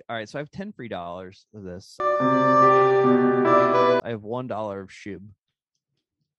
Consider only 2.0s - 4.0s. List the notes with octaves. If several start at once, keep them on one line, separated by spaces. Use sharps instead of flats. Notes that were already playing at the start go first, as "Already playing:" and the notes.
Already playing: F#4 D5
C3
G4
B2
E4 D5
B4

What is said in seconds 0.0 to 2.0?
all right, so I have 10 free dollars of this.